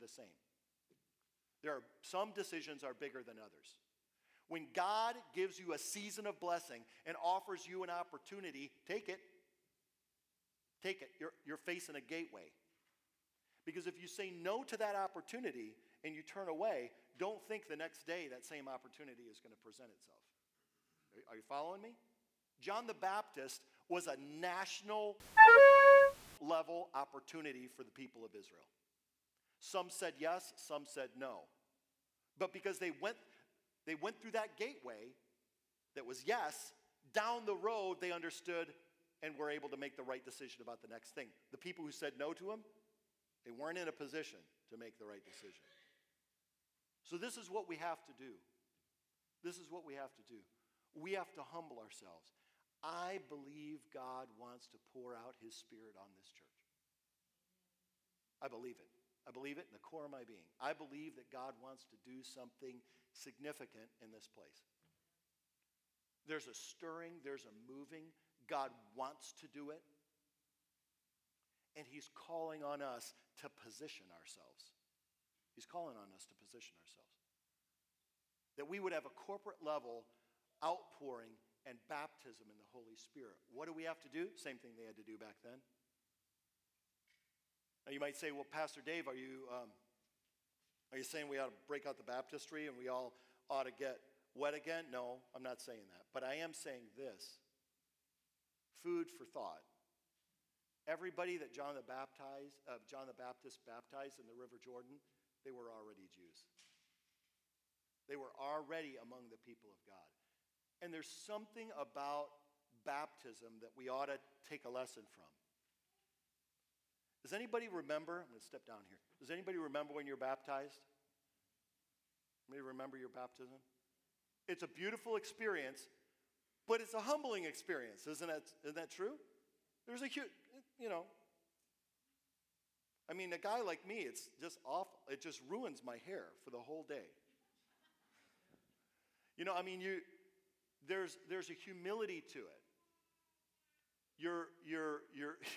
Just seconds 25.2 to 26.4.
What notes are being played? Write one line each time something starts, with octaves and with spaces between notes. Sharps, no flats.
A5
A#4
C#5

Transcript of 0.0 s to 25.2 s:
the same. There are some decisions are bigger than others. When God gives you a season of blessing and offers you an opportunity, take it. Take it. You're, you're facing a gateway. Because if you say no to that opportunity and you turn away, don't think the next day that same opportunity is going to present itself. Are you following me? John the Baptist was a national